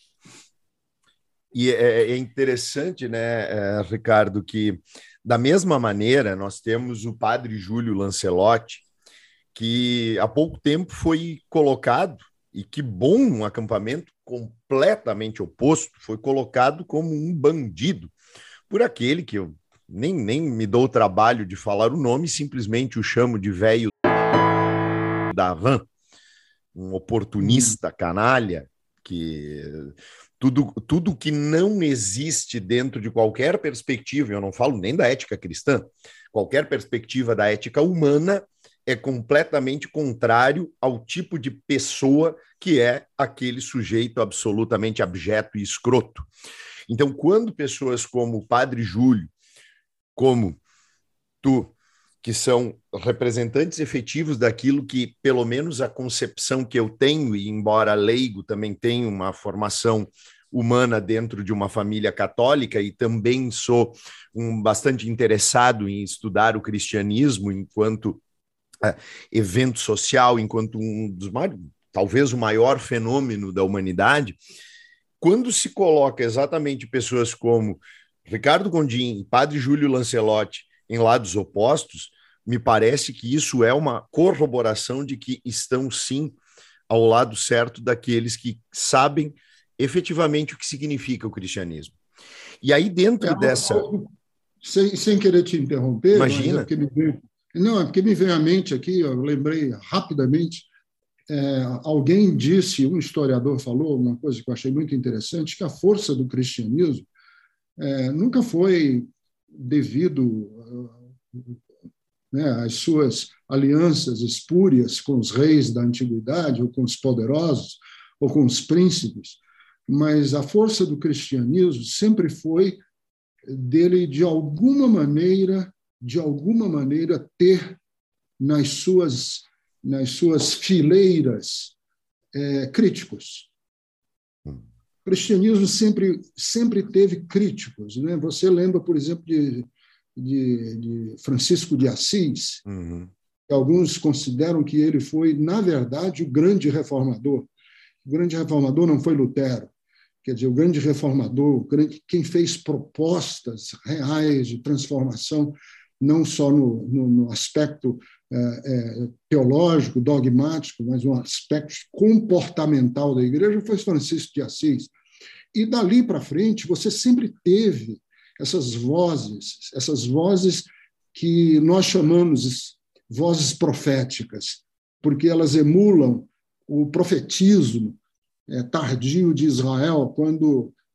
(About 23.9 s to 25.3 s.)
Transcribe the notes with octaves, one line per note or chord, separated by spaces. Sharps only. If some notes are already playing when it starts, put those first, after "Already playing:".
A1 A2 E3
A1 A2 E3 B5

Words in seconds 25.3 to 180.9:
da van, um oportunista canalha, que tudo, tudo que não existe dentro de qualquer perspectiva, eu não falo nem da ética cristã, qualquer perspectiva da ética humana é completamente contrário ao tipo de pessoa que é aquele sujeito absolutamente abjeto e escroto. Então, quando pessoas como o Padre Júlio, como tu, que são representantes efetivos daquilo que, pelo menos a concepção que eu tenho, e embora leigo também tenho uma formação humana dentro de uma família católica e também sou um bastante interessado em estudar o cristianismo enquanto evento social, enquanto um dos maiores, talvez o maior fenômeno da humanidade, quando se coloca exatamente pessoas como Ricardo Gondim, Padre Júlio Lancelotti, em lados opostos, me parece que isso é uma corroboração de que estão sim ao lado certo daqueles que sabem efetivamente o que significa o cristianismo. E aí, dentro é, dessa. Sem, sem querer te interromper, é Imagina. É me veio, não, é porque me veio à mente aqui, eu lembrei rapidamente. É, alguém disse, um historiador falou uma coisa que eu achei muito interessante, que a força do cristianismo é, nunca foi devido né, às suas alianças espúrias com os reis da antiguidade, ou com os poderosos, ou com os príncipes, mas a força do cristianismo sempre foi dele, de alguma maneira, de alguma maneira, ter nas suas, nas suas fileiras é, críticos. O cristianismo sempre, sempre teve críticos. Né? Você lembra, por exemplo, de, de, de Francisco de Assis, uhum. alguns consideram que ele foi, na verdade, o grande reformador. O grande reformador não foi Lutero. Quer dizer, o grande reformador, o grande, quem fez propostas reais de transformação, não só no, no, no aspecto é, é, teológico, dogmático, mas um aspecto comportamental da igreja, foi Francisco de Assis. E dali para frente, você sempre teve essas vozes, essas vozes que nós chamamos vozes proféticas, porque elas emulam o profetismo é, tardio de Israel, quando,